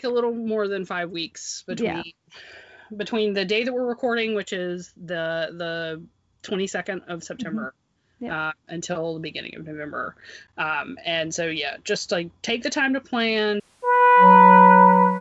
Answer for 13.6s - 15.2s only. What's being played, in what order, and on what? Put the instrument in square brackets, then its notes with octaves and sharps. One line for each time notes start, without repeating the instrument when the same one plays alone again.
[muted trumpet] B4
[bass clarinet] F#3